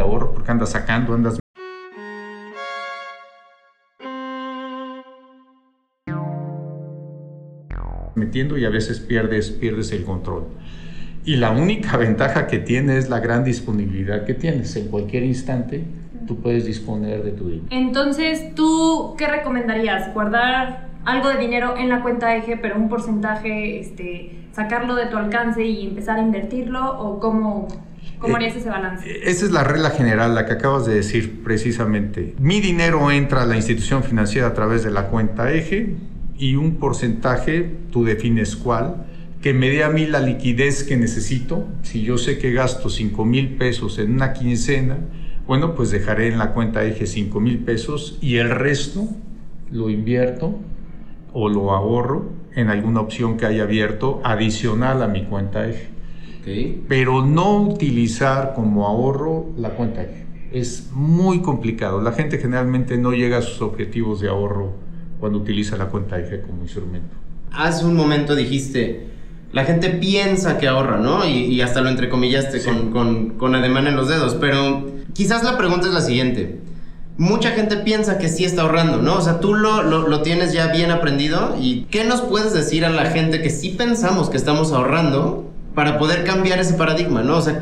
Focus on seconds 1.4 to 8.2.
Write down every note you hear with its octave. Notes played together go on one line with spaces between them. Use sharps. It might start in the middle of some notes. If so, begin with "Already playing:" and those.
F#4
G#3 A#5
C#5 F5
C4
D3 F3 D#4
F1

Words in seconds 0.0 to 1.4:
ahorro, porque andas sacando, andas